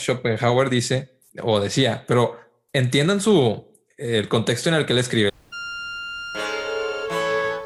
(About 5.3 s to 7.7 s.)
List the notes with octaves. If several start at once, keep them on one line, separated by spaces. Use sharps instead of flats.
F6
G#2 G#3 C#4 A4
E3 B3 C#4 C#5